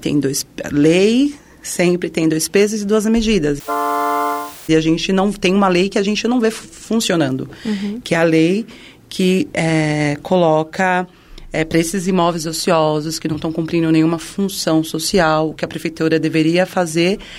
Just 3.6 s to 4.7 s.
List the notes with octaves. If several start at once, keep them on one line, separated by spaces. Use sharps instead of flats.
D4 A4 F5 C6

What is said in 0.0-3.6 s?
Tem dois. Lei sempre tem dois pesos e duas medidas.